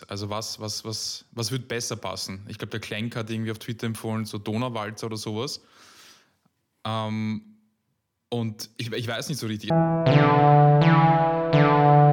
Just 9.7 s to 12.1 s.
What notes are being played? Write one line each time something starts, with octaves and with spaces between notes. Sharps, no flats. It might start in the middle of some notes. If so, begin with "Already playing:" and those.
Already playing: E3
C3
D3
E3
D3